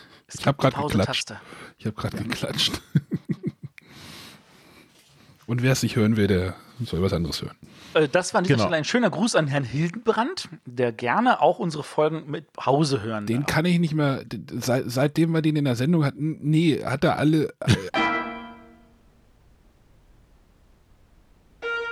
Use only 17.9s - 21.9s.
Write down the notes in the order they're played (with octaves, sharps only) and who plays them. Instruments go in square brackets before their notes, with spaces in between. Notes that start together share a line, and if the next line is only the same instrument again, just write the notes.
[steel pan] A#3 E4 E5 G5
[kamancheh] A#4